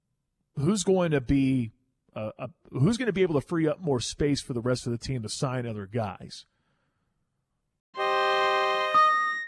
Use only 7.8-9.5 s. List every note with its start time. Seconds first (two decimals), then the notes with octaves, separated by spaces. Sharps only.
7.99 G4 C5 D#5 C6
8.94 D#6 A#6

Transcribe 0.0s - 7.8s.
who's going to be uh, uh, who's going to be able to free up more space for the rest of the team to sign other guys?